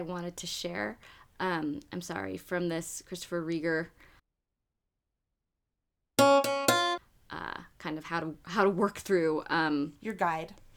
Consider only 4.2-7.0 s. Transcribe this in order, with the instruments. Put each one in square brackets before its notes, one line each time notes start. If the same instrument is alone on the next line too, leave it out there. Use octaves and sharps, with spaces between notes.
[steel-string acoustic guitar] C#4
C#4
F4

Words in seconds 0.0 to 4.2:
wanted to share. Um, I'm sorry from this Christopher Rieger,